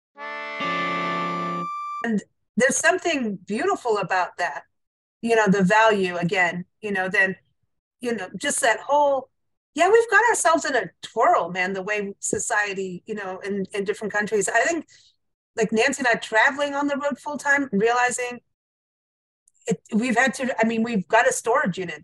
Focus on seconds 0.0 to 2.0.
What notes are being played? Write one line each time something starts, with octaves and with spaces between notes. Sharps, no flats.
A3 D4
F3 C#4 D6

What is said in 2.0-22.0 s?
And there's something beautiful about that. You know, the value again, you know, then, you know, just that whole, yeah, we've got ourselves in a twirl, man, the way society, you know, in, in different countries. I think like Nancy and I traveling on the road full time, realizing it, we've had to, I mean, we've got a storage unit.